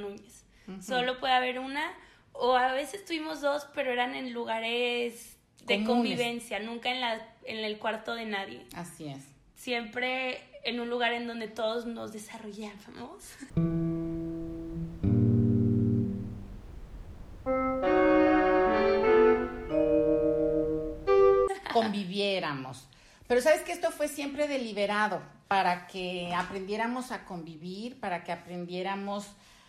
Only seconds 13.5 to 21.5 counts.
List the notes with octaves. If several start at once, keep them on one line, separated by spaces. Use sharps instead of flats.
E3
G2 A#2
C4
F#3 D#4 F#4
F#3
A3 G4
B3 F4 A4
D#3 D#4 D5 D#5
G4 B4 D6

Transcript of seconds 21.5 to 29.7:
Conviviéramos. Pero sabes que esto fue siempre deliberado para que aprendiéramos a convivir, para que aprendiéramos